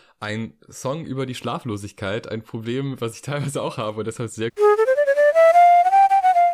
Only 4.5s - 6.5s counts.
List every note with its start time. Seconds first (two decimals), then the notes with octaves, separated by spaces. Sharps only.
4.59 G#4
4.77 A4
4.86 C5
4.96 D5
5.06 C#5
5.16 D5
5.34 E5
5.53 F5
5.84 F#5
5.91 G5
6.10 G5
6.22 F#5
6.34 F5